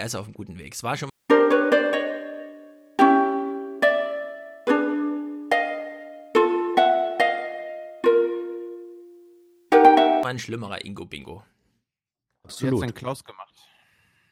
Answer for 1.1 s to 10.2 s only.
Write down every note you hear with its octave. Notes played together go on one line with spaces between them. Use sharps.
D4 G4 A#4 C5
B4 C#5
C5 D5
C#5 D#5
C#4 E4 G4
D5 E5
D4 F4 G#4 B4
D#5 F5
F4 A4
E5 F#5
D#5 F5
F4 A#4
D#4 G4 A#4 F#5
G5
E5 F#5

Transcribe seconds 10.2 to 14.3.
mal ein schlimmerer Ingo-Bingo. Wie hat's Absolut. denn Klaus gemacht?